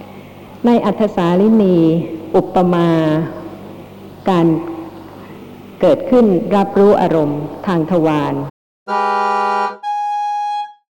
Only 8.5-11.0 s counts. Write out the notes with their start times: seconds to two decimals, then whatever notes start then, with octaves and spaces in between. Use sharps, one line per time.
8.88 G#3 G4 B4 F6
9.83 G#5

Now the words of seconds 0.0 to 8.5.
ในอัตถสาลินีอุปมาการเกิดขึ้นรับรู้อารมณ์ทางทวาร